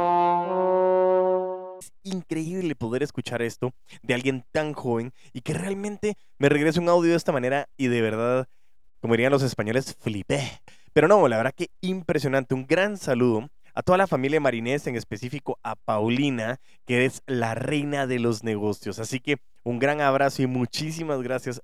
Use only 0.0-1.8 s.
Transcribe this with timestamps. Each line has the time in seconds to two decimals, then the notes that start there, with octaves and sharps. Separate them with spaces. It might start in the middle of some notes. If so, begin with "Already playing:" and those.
Already playing: F3
0.47 F#3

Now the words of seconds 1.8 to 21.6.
es increíble poder escuchar esto de alguien tan joven y que realmente me regrese un audio de esta manera y de verdad, como dirían los españoles, flipé. Pero no, la verdad que impresionante. Un gran saludo a toda la familia Marinés, en específico a Paulina, que es la reina de los negocios. Así que un gran abrazo y muchísimas gracias